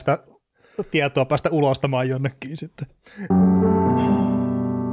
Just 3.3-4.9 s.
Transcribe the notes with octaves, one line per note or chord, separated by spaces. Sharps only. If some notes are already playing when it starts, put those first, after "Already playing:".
Already playing: F#2 F#3 G4
A3
A3
B2
G3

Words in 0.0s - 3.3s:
sitä tietoa, päästä ulostamaan jonnekin sitten.